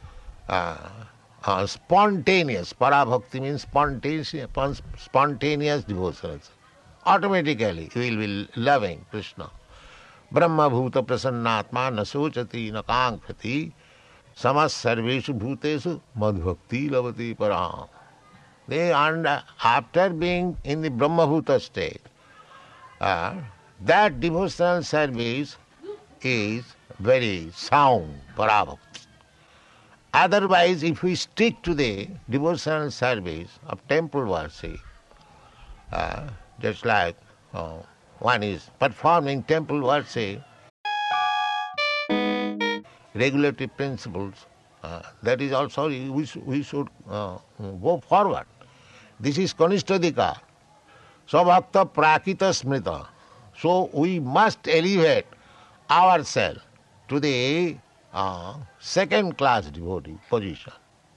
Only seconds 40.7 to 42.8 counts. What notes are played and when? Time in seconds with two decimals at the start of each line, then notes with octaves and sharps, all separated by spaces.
40.85 G#5
41.11 F#5 D6
41.78 D5
42.09 G#3 B3 D#4
42.60 A#4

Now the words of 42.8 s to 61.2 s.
regulative principles. Uh, that is also, we, we should uh, go forward. This is Kanishtadika. Svabhakta Prakita Smrita. So we must elevate ourselves to the uh, second class devotee position.